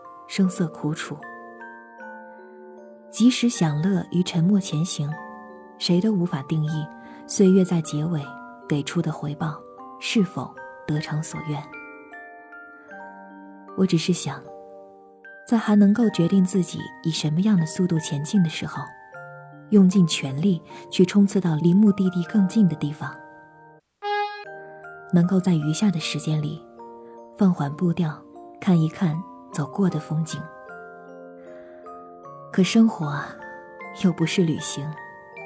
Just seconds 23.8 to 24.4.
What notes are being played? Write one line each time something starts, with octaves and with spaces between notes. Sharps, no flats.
G#4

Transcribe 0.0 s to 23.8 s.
声色苦楚。即使享乐与沉默前行，谁都无法定义岁月在结尾给出的回报是否。得偿所愿。我只是想，在还能够决定自己以什么样的速度前进的时候，用尽全力去冲刺到离目的地更近的地方。